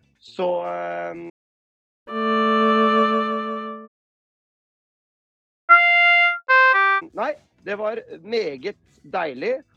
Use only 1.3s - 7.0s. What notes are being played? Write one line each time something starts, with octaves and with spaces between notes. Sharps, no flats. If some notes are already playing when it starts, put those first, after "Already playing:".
A3 D5
F5
C5
G4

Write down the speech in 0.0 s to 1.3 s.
Så eh,